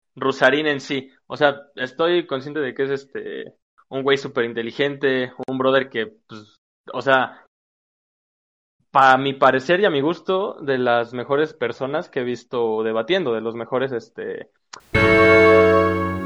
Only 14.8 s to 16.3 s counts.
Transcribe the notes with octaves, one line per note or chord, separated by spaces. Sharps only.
F#2 E4 A4 C#5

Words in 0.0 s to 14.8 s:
Rosarín en sí. O sea, estoy consciente de que es este un güey súper inteligente, un brother que, pues, o sea, para mi parecer y a mi gusto, de las mejores personas que he visto debatiendo, de los mejores, este,